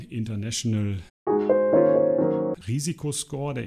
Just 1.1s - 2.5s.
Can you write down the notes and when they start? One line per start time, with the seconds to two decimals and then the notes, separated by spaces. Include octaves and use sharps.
1.27 G#3 D#4 F#4 G#4
1.49 C5
1.73 D#3 A#3 C#4 F4 C#5
1.96 C5
2.18 D#3 F#3 A#3 C#4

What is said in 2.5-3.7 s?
Risikoscore, der